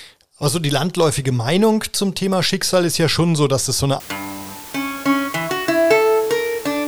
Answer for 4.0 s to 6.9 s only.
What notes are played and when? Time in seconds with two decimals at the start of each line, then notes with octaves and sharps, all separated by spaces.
4.10 G2
4.74 C#4
5.05 C#4
5.34 E3
5.51 F#4
5.68 E4
5.90 A4
6.31 A#4
6.65 D4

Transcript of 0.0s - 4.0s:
Also die landläufige Meinung zum Thema Schicksal ist ja schon so, dass das so eine